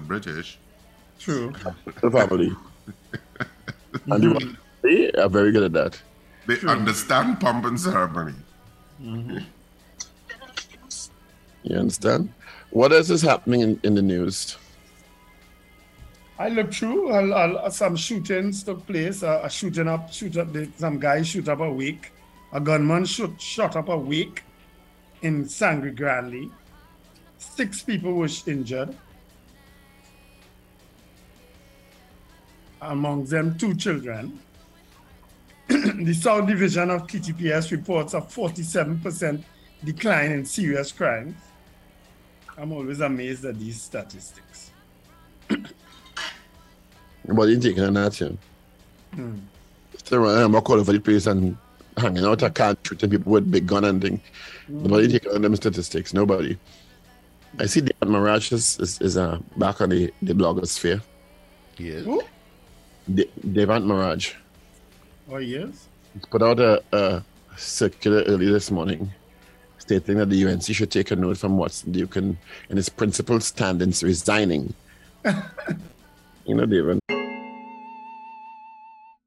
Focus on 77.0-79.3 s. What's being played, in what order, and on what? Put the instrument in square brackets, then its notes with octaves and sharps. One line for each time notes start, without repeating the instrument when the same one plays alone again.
[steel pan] A3 B3 C#5 [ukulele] G#4 [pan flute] A5 [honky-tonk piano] C7 E7 F7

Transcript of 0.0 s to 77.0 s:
British. True. Probably. family. and the they are very good at that. They understand pomp and ceremony. You understand? What else is happening in, in the news? I looked through. I'll, I'll, some shootings took place. A shooting up, shoot up. Some guy shoot up a week. A gunman shoot, shot up a week in Sangre Grande. Six people were injured. Among them, two children. the South Division of TTPS reports a 47% decline in serious crimes. I'm always amazed at these statistics. Nobody taking on that, yeah. Hmm. Still running uh, I'm calling for the place and hanging out a car, shooting people with big gun and thing. Nobody taking on them statistics. Nobody. I see David Maharaj is, is, is uh, back on the, the blogger sphere. He. Who? De- Devant Maharaj. Oh, yes. He's put out a, a circular early this morning stating that the UNC should take a note from Watson Duke and, and his principal stand in resigning. you know, David,